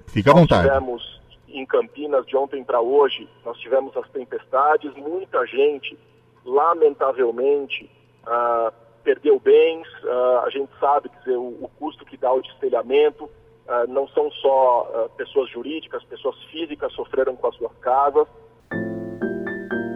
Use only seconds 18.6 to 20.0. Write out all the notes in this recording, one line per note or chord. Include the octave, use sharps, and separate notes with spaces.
A2 F3 C4 A6
A#2 G3 A#3 E4 G6
A6
A#2 G3 A#3 E4 G6